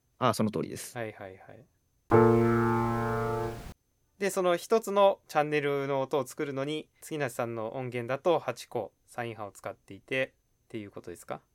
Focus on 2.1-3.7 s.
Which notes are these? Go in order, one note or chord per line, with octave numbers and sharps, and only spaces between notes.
A#2 A4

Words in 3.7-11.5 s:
でその一つのチャンネルの音を作るのに月梨さんの音源だと8個サイン波を使っていてっていうことですか？